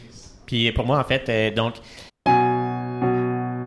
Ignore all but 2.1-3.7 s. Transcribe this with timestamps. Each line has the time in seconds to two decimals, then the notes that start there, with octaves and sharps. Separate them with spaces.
2.26 B2 F#3 G#5
3.02 B2 F#3